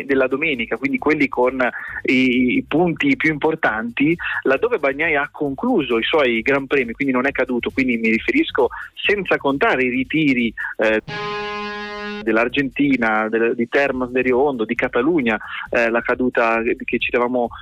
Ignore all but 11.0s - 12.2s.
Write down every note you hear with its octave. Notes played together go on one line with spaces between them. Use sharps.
G#3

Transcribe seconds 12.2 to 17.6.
dell'Argentina, del, di Termas de Riondo, di Catalogna, eh, la caduta che citavamo